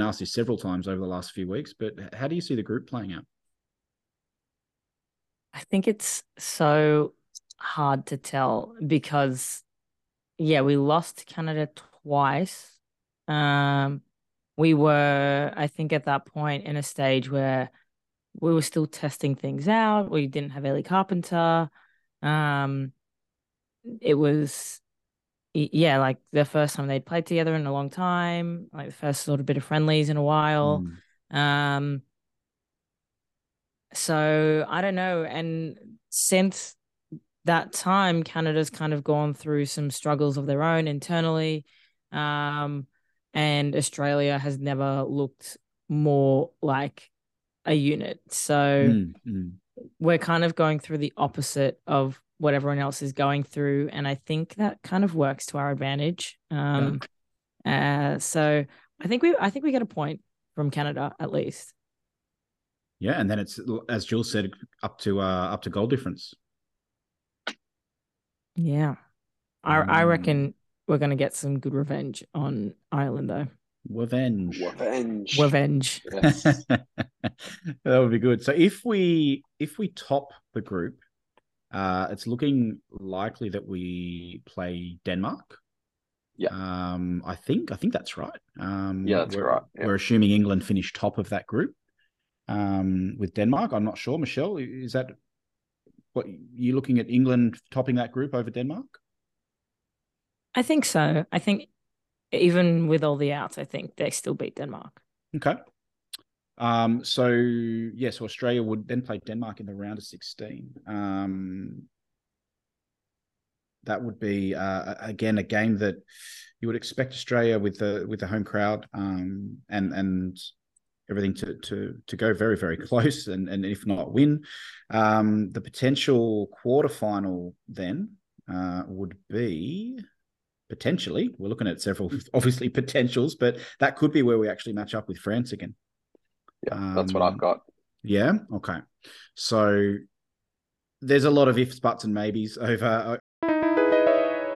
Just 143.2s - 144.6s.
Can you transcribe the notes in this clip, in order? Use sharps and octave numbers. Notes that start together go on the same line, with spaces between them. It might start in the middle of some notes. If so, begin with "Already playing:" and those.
E4
D#4
E4
G#4 B4
B4 D#5
C#5 E5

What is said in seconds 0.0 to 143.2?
been asked this several times over the last few weeks, but how do you see the group playing out? I think it's so hard to tell because, yeah, we lost Canada twice. Um, we were, I think, at that point in a stage where we were still testing things out. We didn't have Ellie Carpenter. Um, it was, yeah, like the first time they'd played together in a long time, like the first sort of bit of friendlies in a while. Mm. Um, so I don't know. And since that time, Canada's kind of gone through some struggles of their own internally. Um, and Australia has never looked more like a unit. So Mm, mm. we're kind of going through the opposite of what everyone else is going through. And I think that kind of works to our advantage. Um, uh, so I think we I think we get a point from Canada at least. Yeah, and then it's as Jules said, up to uh up to goal difference. Yeah. I I Um, reckon we're gonna get some good revenge on Ireland though. Revenge. Revenge. Revenge. Yes. that would be good. So if we if we top the group, uh, it's looking likely that we play Denmark. Yeah. Um, I think I think that's right. Um, Yeah, that's we're, right. Yeah. We're assuming England finish top of that group. Um, with Denmark, I'm not sure. Michelle, is that what you looking at England topping that group over Denmark? I think so. I think even with all the outs, I think they still beat Denmark. Okay. Um, so yes, Australia would then play Denmark in the round of 16. Um, that would be uh, again a game that you would expect Australia with the with the home crowd um, and and everything to to to go very very close and and if not win. Um, the potential quarterfinal then uh, would be potentially we're looking at several obviously potentials, but that could be where we actually match up with France again. Yeah, that's what I've Um, got. Yeah. Okay. So there's a lot of ifs, buts, and maybes over